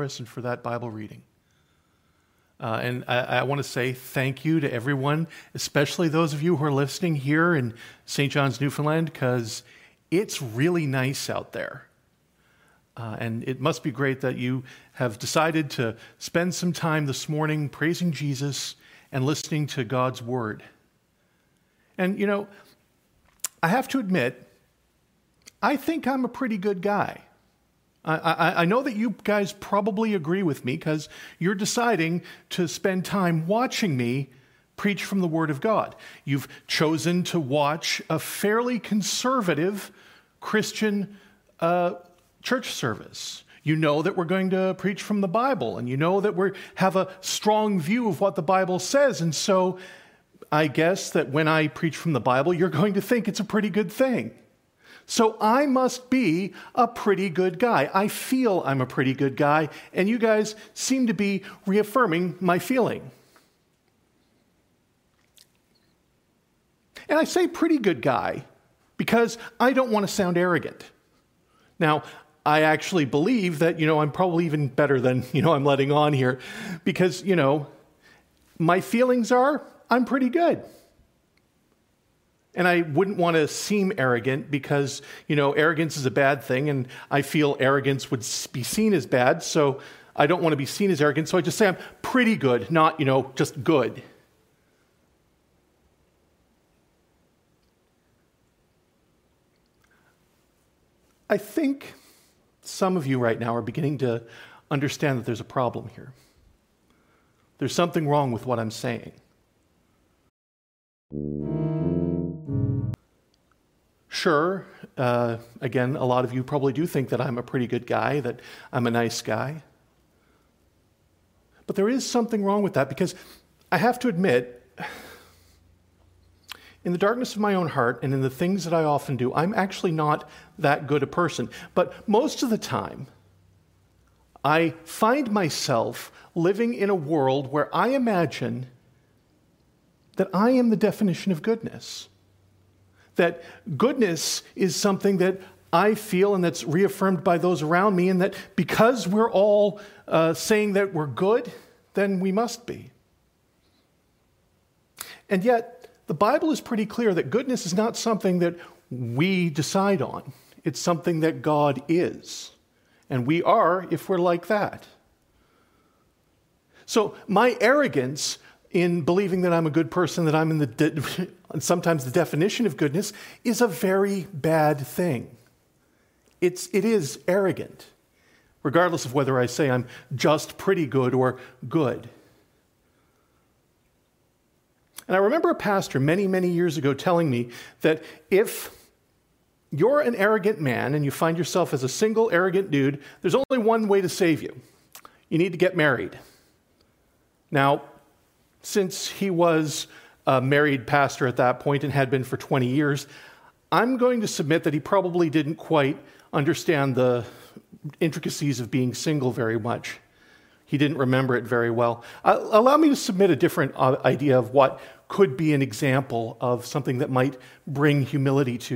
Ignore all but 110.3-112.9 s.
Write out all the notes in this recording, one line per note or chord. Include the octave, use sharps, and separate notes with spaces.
D2
D#3 E4
F2
B1 G#2 C#3